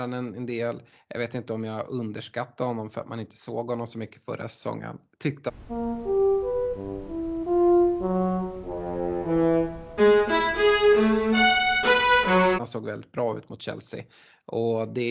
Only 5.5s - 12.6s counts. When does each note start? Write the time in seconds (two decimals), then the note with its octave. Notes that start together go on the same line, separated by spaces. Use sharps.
5.70 A#3
6.06 G4
6.43 B4
6.75 G2
7.08 E4
7.46 F4
8.01 F#3
8.64 F2
9.25 E3
9.98 G#3
10.30 E4
10.58 G#4
10.95 A3
11.35 F#5
11.84 B4
12.27 F#3